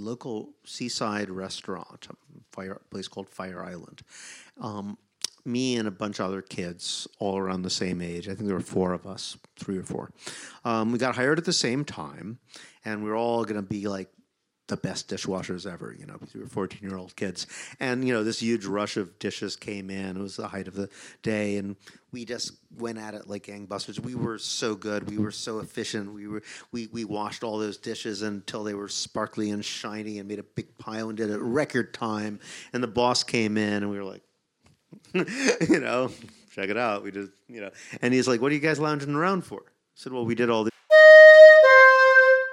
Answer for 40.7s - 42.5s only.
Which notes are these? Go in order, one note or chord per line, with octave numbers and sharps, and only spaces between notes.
D#5
C5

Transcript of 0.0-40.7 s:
local seaside restaurant, a place called Fire Island. Um, me and a bunch of other kids, all around the same age. I think there were four of us, three or four. Um, we got hired at the same time, and we were all going to be like the best dishwashers ever, you know, because we were 14 year old kids. And, you know, this huge rush of dishes came in. It was the height of the day, and we just went at it like gangbusters. We were so good. We were so efficient. We were we, we washed all those dishes until they were sparkly and shiny and made a big pile and did it record time. And the boss came in, and we were like, you know, check it out. We just, you know, and he's like, "What are you guys lounging around for?" I said, "Well, we did all the